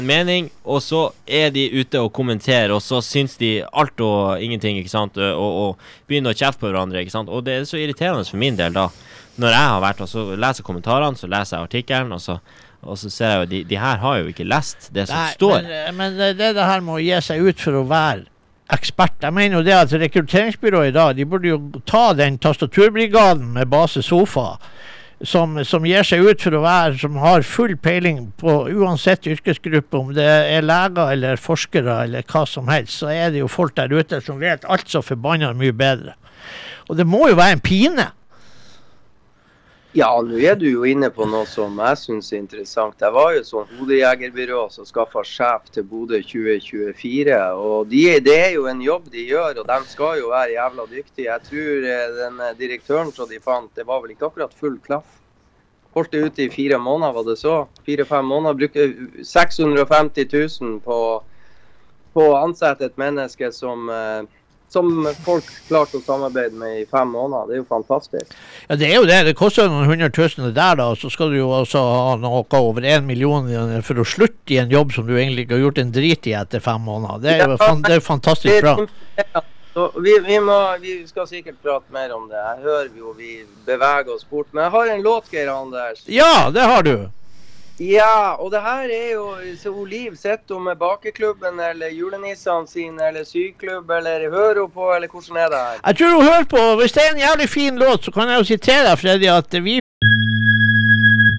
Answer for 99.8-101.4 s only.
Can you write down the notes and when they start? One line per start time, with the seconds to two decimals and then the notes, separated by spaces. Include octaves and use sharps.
100.02 A2 G#6